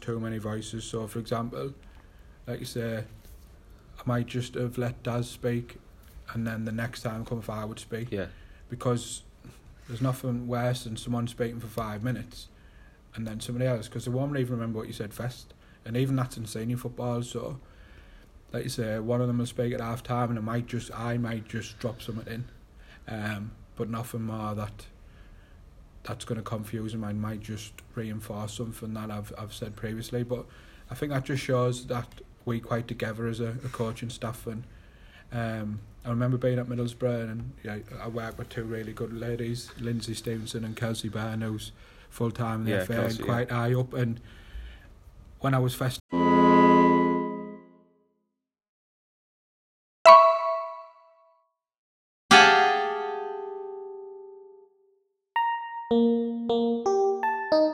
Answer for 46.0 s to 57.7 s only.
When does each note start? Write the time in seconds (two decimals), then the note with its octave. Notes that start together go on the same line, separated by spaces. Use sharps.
46.13 F2 G#3 B5
50.06 E5 B5 C#6
52.31 G4 G#4 F5 F#5 G#5 A5
55.36 A#5
55.91 A#3
56.49 A#3
56.86 G4
57.23 A5
57.52 D#4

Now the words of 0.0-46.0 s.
too many voices. So, for example, like you say, I might just have let Daz speak, and then the next time come if I would speak yeah, because there's nothing worse than someone speaking for five minutes and then somebody else because they won't even remember what you said first. And even that's insane in football. So, like you say, one of them will speak at half time, and I might just I might just drop something in, um, but nothing more that that's going to confuse them. I might just reinforce something that I've I've said previously. But I think that just shows that we quite together as a, a coaching staff and. Um, I remember being at Middlesbrough and yeah, I worked with two really good ladies, Lindsay Stevenson and Kelsey Byrne, who's full time in the Yeah, FA and quite high up. And when I was first